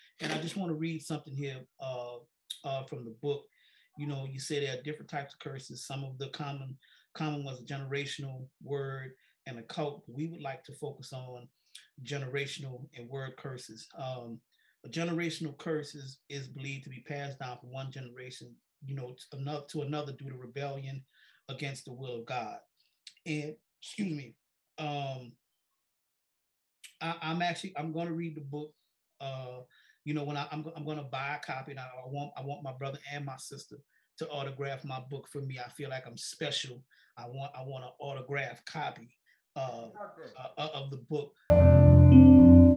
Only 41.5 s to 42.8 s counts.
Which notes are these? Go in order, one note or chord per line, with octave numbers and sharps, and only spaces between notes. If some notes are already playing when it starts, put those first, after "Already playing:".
Already playing: F2 D4
C3
F2
C4
F2